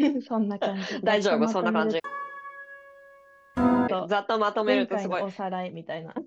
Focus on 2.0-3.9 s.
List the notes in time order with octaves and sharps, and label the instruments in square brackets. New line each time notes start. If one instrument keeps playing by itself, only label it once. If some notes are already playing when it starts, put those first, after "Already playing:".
[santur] C#5
[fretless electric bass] A#2 G3 C4 [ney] B3 [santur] D#4 E4 F5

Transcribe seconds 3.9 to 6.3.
ざっとまとめ前るとすごいお。さらいみたいな。